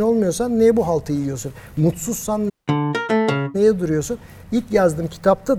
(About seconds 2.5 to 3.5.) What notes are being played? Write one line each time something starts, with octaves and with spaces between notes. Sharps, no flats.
D3
A#4
A3
C#3